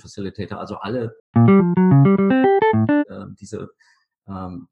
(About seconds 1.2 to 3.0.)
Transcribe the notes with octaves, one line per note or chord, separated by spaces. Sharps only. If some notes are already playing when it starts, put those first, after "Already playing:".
A#2
G3
F3
F#3
C#3
G3
G3
C4
G4
A4
A2
D4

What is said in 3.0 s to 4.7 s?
äh, diese ähm,